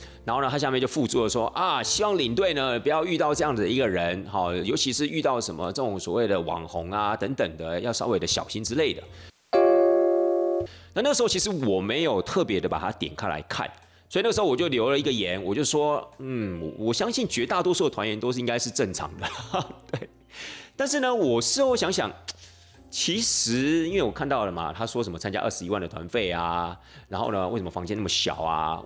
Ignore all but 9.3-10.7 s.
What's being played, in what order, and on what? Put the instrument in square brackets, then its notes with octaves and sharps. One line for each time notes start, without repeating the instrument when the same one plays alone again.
[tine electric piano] F4 G4 C#5 D#5 F5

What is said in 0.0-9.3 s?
然后呢，他下面就附注了说啊，希望领队呢不要遇到这样的一个人，好，尤其是遇到什么这种所谓的网红啊等等的，要稍微的小心之类的。